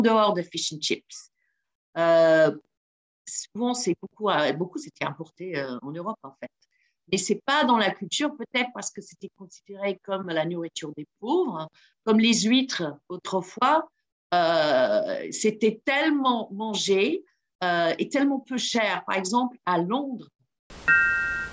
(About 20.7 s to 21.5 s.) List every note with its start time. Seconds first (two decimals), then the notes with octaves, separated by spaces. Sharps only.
20.88 F6 G6 A#6 E7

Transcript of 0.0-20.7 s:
dehors de fish and chips. souvent, c'est beaucoup, beaucoup c'était importé en Europe en fait. Mais c'est pas dans la culture, peut-être parce que c'était considéré comme la nourriture des pauvres, comme les huîtres autrefois. Euh, c'était tellement mangé euh, et tellement peu cher. Par exemple, à Londres,